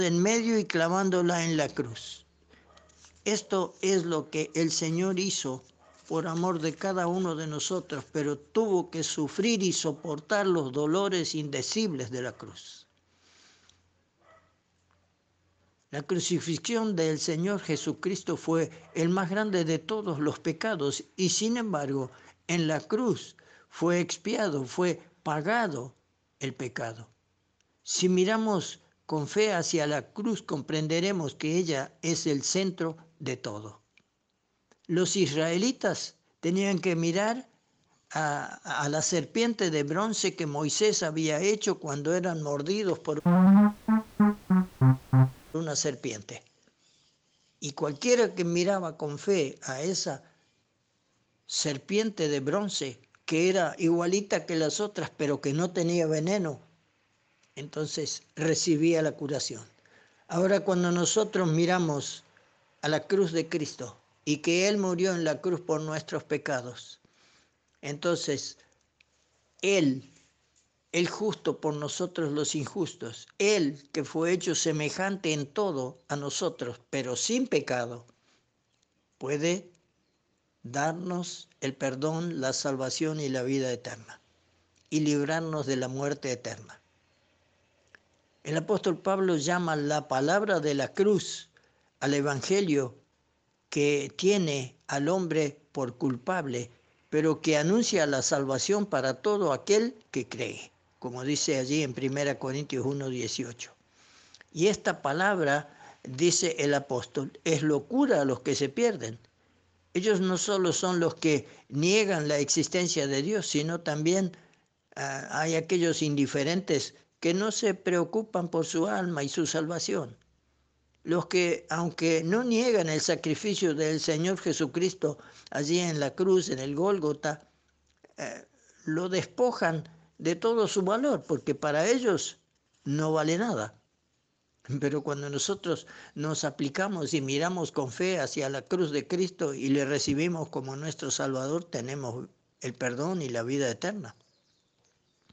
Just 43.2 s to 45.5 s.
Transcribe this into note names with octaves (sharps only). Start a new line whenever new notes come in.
F3
F#3
G3
G#3
A3
G#3
F#3
C3
C3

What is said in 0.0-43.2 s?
de en medio y clavándola en la cruz. Esto es lo que el Señor hizo por amor de cada uno de nosotros, pero tuvo que sufrir y soportar los dolores indecibles de la cruz. La crucifixión del Señor Jesucristo fue el más grande de todos los pecados y sin embargo en la cruz fue expiado, fue pagado el pecado. Si miramos con fe hacia la cruz comprenderemos que ella es el centro de todo. Los israelitas tenían que mirar a, la serpiente de bronce que Moisés había hecho cuando eran mordidos por